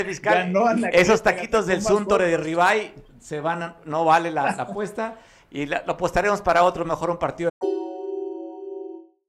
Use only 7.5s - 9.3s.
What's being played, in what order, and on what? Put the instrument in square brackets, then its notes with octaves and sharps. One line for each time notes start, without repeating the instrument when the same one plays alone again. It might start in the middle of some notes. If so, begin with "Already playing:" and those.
[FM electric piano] E4 F#4 G4 C#5 F#5 A#5